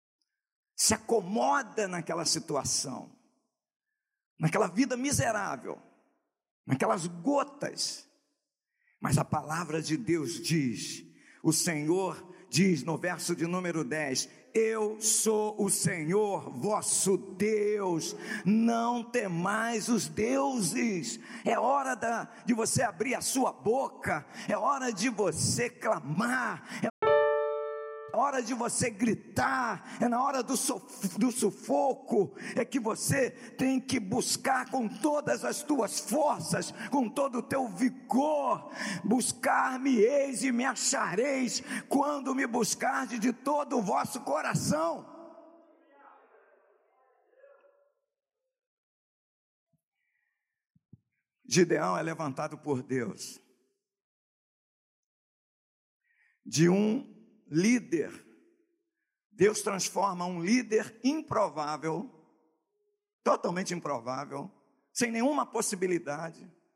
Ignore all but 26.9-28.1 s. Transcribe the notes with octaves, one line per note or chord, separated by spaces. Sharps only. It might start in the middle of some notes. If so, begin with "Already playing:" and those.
A4 D5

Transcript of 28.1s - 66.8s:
hora de você gritar, é na hora do, do sufoco, é que você tem que buscar com todas as tuas forças, com todo o teu vigor, buscar-me-eis e me achareis, quando me buscardes de todo o vosso coração. Gideão é levantado por Deus de um líder. Deus transforma um líder improvável, totalmente improvável, sem nenhuma possibilidade,